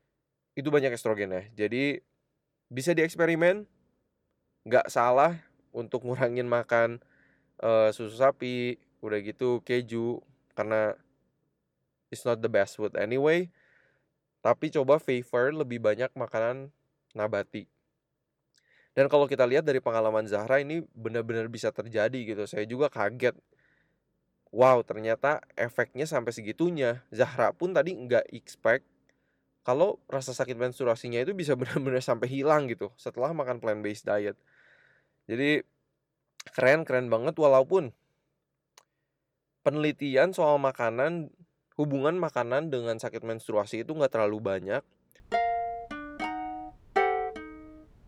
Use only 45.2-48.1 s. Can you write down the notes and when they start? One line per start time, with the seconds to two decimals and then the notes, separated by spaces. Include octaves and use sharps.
45.32 A#4 F5
45.91 D4
46.20 D#4 F#5 A#5
46.96 G4 A4 C5 F#5
47.36 D#4